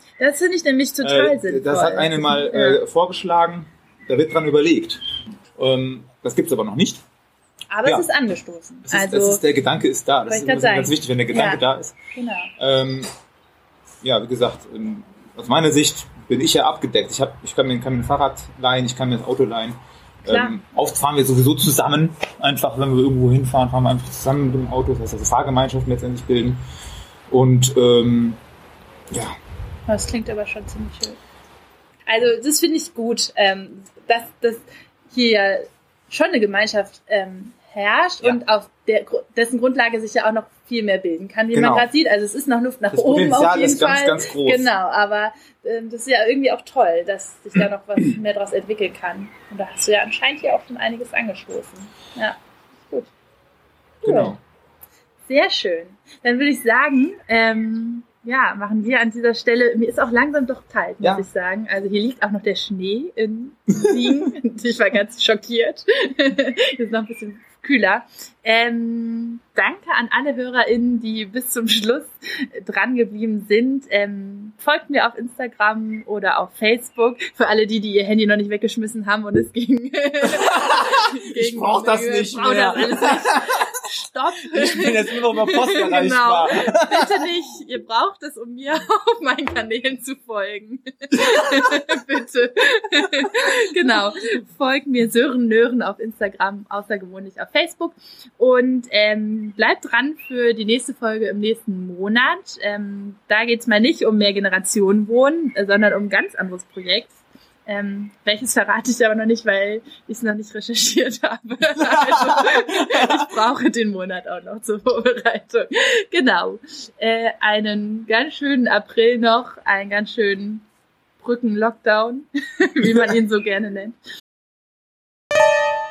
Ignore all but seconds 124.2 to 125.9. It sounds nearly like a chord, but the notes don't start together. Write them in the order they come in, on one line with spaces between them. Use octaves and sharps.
D5 D#5 A5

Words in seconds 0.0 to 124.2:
Das finde ich nämlich total äh, sinnvoll. Das hat eine mal äh, vorgeschlagen, da wird dran überlegt. Ähm, das gibt es aber noch nicht. Aber ja. es ist angestoßen. Das ist, also, das ist, der Gedanke ist da. Das ist ganz wichtig, wenn der Gedanke ja. da ist. Genau. Ähm, ja, wie gesagt, ähm, aus meiner Sicht bin ich ja abgedeckt. Ich, hab, ich kann, mir, kann mir ein Fahrrad leihen, ich kann mir das Auto leihen. Ähm, oft fahren wir sowieso zusammen. Einfach, wenn wir irgendwo hinfahren, fahren wir einfach zusammen mit dem Auto. Das heißt, also Fahrgemeinschaften letztendlich bilden. Und ähm, ja. Das klingt aber schon ziemlich schön. Also das finde ich gut, ähm, dass, dass hier schon eine Gemeinschaft ähm, herrscht ja. und auf der, dessen Grundlage sich ja auch noch viel mehr bilden kann, wie genau. man gerade sieht. Also es ist noch Luft nach das oben Potenzial auf jeden ist ganz, Fall. Ganz, groß. Genau, aber äh, das ist ja irgendwie auch toll, dass sich da noch was mehr daraus entwickeln kann. Und da hast du ja anscheinend hier auch schon einiges angestoßen. Ja, gut. Cool. Genau. Sehr schön. Dann würde ich sagen, ähm, ja, machen wir an dieser Stelle. Mir ist auch langsam doch kalt, muss ja. ich sagen. Also hier liegt auch noch der Schnee in Siegen. ich war ganz schockiert. ist noch ein bisschen kühler. Ähm, danke an alle HörerInnen, die bis zum Schluss dran geblieben sind. Ähm, folgt mir auf Instagram oder auf Facebook. Für alle die, die ihr Handy noch nicht weggeschmissen haben und es ging. ich brauch das nicht mehr. Das nicht. Stopp. Ich bin jetzt nur noch über Post erreichbar. Genau. Bitte nicht. Ihr braucht es, um mir auf meinen Kanälen zu folgen. Bitte. genau. Folgt mir Sören Nören auf Instagram, außergewöhnlich auf Facebook. Und ähm, bleibt dran für die nächste Folge im nächsten Monat. Ähm, da geht's mal nicht um mehr Generationen wohnen, sondern um ein ganz anderes Projekt. Ähm, welches verrate ich aber noch nicht, weil ich es noch nicht recherchiert habe. Also, ich brauche den Monat auch noch zur Vorbereitung. Genau. Äh, einen ganz schönen April noch, einen ganz schönen Brücken-Lockdown, wie man ihn so gerne nennt.